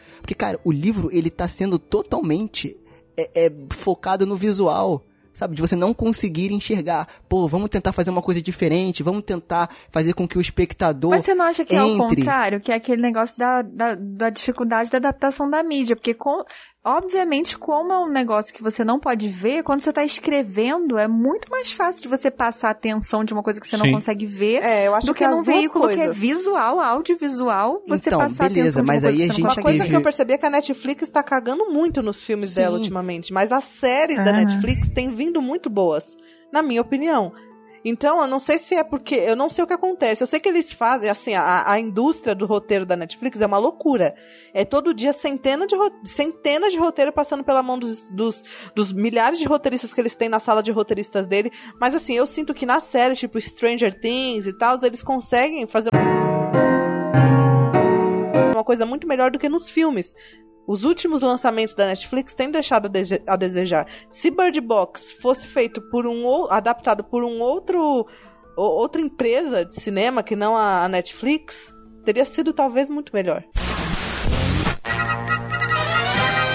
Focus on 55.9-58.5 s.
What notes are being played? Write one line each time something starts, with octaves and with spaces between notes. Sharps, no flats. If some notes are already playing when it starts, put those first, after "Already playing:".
D#3 F#3 A3 D#4 F#4
F3 C4 D#4
C3 D#3 A#3 C#4
F#3 A3 D#4 F#4
F3 C4 D#4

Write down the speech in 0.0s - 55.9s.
Porque, cara, o livro ele tá sendo totalmente é, é, focado no visual. Sabe, de você não conseguir enxergar. Pô, vamos tentar fazer uma coisa diferente, vamos tentar fazer com que o espectador. Mas você não acha que é o entre. contrário? Que é aquele negócio da, da, da dificuldade da adaptação da mídia? Porque, com, obviamente, como é um negócio que você não pode ver, quando você tá escrevendo, é muito mais fácil de você passar a atenção de uma coisa que você não Sim. consegue ver É, eu acho do que que é num duas veículo que é coisas. visual, audiovisual, você Então, passar beleza, a atenção de mas uma coisa aí que a você gente não Uma coisa teve- que eu percebi é que a Netflix tá cagando muito nos filmes Sim. dela ultimamente, mas as séries da Ah. Netflix têm vindo muito boas, na minha opinião. Então, eu não sei se é porque. Eu não sei o que acontece. Eu sei que eles fazem, assim, a, a indústria do roteiro da Netflix é uma loucura. É todo dia centenas de, de roteiro passando pela mão dos, dos, dos milhares de roteiristas que eles têm na sala de roteiristas dele. Mas, assim, eu sinto que nas séries, tipo Stranger Things e tal, eles conseguem fazer